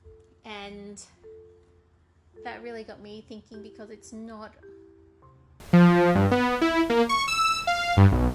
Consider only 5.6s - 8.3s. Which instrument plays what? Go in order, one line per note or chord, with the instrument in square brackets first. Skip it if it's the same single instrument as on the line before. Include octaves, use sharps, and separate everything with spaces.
[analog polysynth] F3
G2
B3
E4
A#3
C#6
E6
F5
G2
B1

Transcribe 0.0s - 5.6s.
And that really got me thinking because it's not